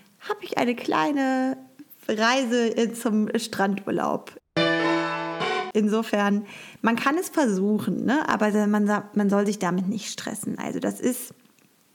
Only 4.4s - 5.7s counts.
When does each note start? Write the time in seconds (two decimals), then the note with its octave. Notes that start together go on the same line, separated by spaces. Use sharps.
4.57 E3 D5
4.79 E4 A4
5.40 G#3 F#4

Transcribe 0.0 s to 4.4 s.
habe ich eine kleine Reise zum Strandurlaub.